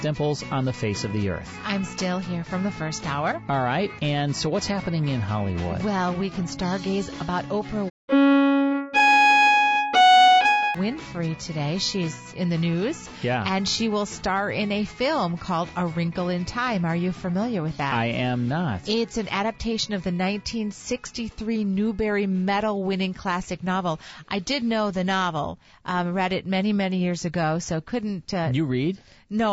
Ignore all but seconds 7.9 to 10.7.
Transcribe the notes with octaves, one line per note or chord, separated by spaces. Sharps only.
C#4
G#5
F#5
G#5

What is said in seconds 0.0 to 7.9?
dimples on the face of the earth. I'm still here from the first hour. All right, and so what's happening in Hollywood? Well, we can stargaze about Oprah